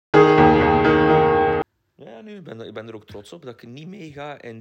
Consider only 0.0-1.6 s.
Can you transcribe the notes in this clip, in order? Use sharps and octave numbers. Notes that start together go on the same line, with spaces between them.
D#3 G#4
D#2
D#2
D#3
D#3